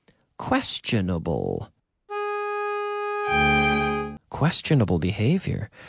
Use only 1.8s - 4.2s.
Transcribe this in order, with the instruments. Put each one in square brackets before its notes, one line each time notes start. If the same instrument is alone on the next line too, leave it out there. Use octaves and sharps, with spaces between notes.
[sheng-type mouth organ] G#4
[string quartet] D2 G5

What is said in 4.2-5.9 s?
Questionable behavior.